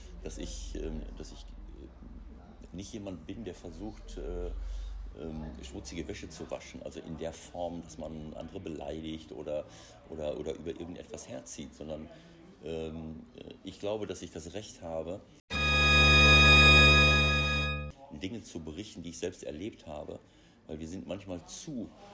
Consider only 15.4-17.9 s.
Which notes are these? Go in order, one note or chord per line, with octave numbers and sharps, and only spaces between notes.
D2 D#6 G#6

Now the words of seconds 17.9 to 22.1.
Dinge zu berichten, die ich selbst erlebt habe, weil wir sind manchmal zu